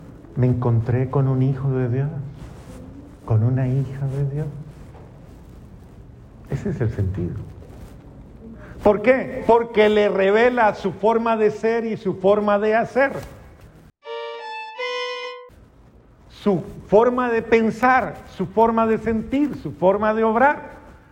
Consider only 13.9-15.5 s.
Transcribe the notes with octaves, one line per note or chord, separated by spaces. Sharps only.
A#4 D5
A5
B4 C6